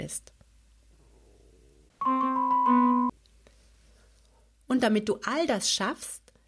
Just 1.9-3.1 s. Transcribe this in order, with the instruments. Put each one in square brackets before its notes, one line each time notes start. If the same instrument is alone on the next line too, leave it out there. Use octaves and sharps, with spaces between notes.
[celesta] C#6
[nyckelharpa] C4 [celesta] C6
[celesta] C#6
B5
B5
[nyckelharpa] B3 [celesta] C6